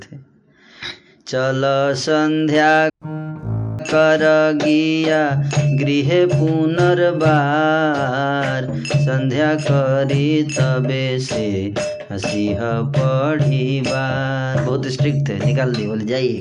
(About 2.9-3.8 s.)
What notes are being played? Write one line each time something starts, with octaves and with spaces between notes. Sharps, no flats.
D#3
A1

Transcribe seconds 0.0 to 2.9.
थे। चल संध्या